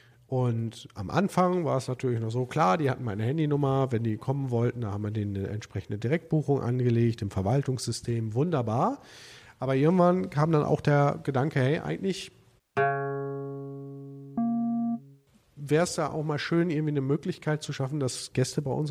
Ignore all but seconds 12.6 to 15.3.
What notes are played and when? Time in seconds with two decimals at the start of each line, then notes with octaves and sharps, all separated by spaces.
12.77 C#3
14.37 A#3